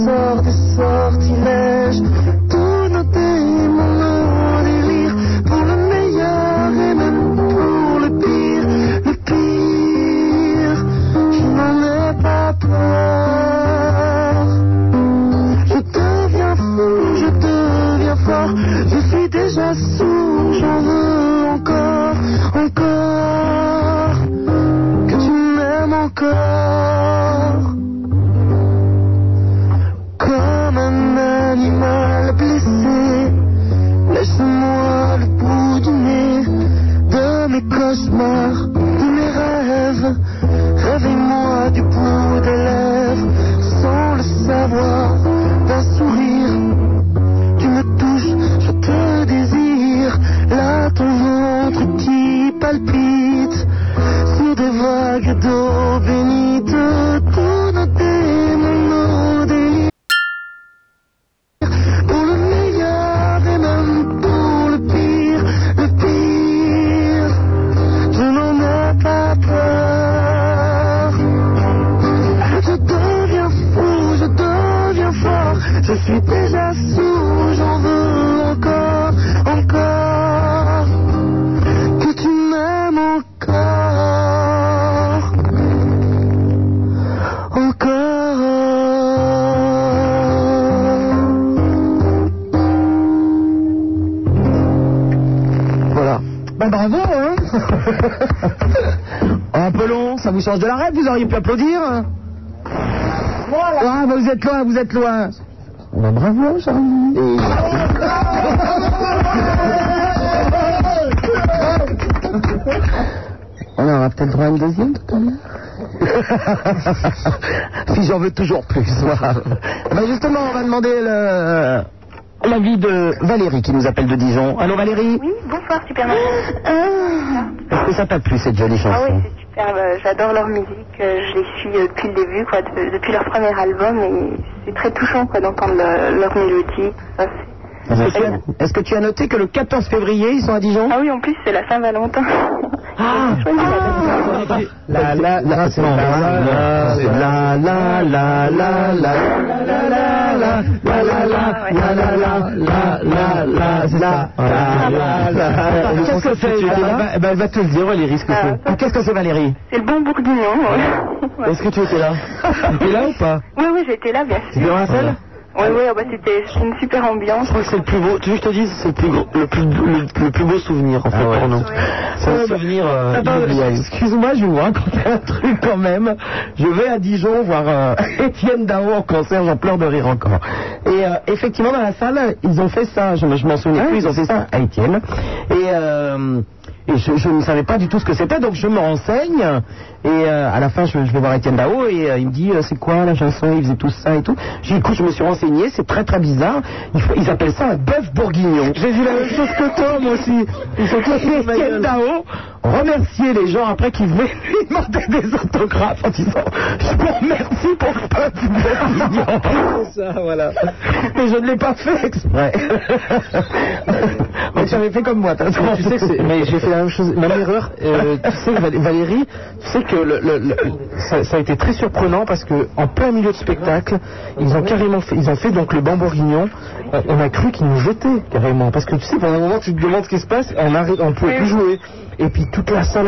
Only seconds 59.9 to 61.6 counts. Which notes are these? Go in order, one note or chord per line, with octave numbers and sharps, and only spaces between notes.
F6 A6 F7 G7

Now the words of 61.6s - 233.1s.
ça change de la rêve, vous auriez pu applaudir hein Ah, ben vous êtes loin, vous êtes loin. Ben bravo, Charlie. On aura peut-être droit à une deuxième tout à l'heure. Puis j'en veux toujours plus. voilà. Ben justement, on va demander le- l'avis de Valérie qui nous appelle de Dijon. Allô Valérie? Oui, bonsoir Superman. Est-ce que ça t'a plu cette jolie chanson Ah oui, c'est super. euh, J'adore leur musique. euh, Je les suis euh, depuis le début, quoi, de- depuis leur premier album. Et c'est très touchant quoi, d'entendre le- leur mélodie. Tout ça, c'est- Est-ce que, est-ce que tu as noté que le 14 février, ils sont à Dijon Ah oui, en plus, c'est la Saint-Valentin. Ah, La la la c'est la la la la la la la la la la la la la la la la la la. Qu'est-ce que c'est Elle va- elle te le dire, Valérie, ce que c'est. Ah, Qu'est-ce que c'est, Valérie C'est le bon bourguignon. Est-ce que tu étais là Tu étais là ou pas Oui, oui, j'étais là, bien sûr. Oui, oui, ah bah, c'était une super ambiance. Je crois que c'est le plus beau. Tu veux que je te dise, c'est le plus gros- le plus le, le plus beau souvenir en fait pour nous. C'est un souvenir euh, inoubliable. excuse-moi, je vais vous raconter un truc quand même. Je vais à Dijon voir euh, Étienne Dao en concert, j'en pleure de rire encore. Et euh, effectivement, dans la salle, ils ont fait ça. Je m'en souviens plus, ils ont fait ça à Étienne. Et, euh, et je, je ne savais pas du tout ce que c'était, donc je me renseigne. Et euh, à la fin, je, je vais voir Étienne Dao et euh, il me dit euh, c'est quoi la chanson Il faisait tout ça et tout. J'ai dit écoute, je me suis renseigné, c'est très très bizarre. Ils appellent ça un bœuf bourguignon. J'ai vu la même chose que toi, moi aussi. Ils sont tous Étienne Dao remercier les gens après qui venaient lui demander des autographes en disant je vous remercie pour le bœuf bourguignon. ça, voilà. Mais je ne l'ai pas fait exprès. Mais tu avais fait comme moi, tu sais que mais j'ai fait la même chose, même erreur. Euh, tu sais, Val- Valérie, tu sais que le, le- le- ça, ça a été très surprenant parce que en plein milieu de spectacle, ils ont carrément fait, ils ont fait donc le bambourguignon. On, on a cru qu'ils nous jetaient carrément parce que tu sais, pendant un moment, tu te demandes ce qui se passe, on arrête, on pouvait plus jouer. Et puis toute la salle